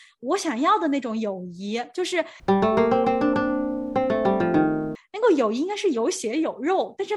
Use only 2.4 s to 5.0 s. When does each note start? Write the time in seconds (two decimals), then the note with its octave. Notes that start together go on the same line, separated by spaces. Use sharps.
2.48 G3
2.62 A3
2.77 A#3
2.91 C4
3.06 C4
3.21 D4
3.36 D4
3.96 C4
4.10 A3
4.25 G3
4.40 F3
4.54 D#3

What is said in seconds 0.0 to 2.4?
我想要的那种友谊，就是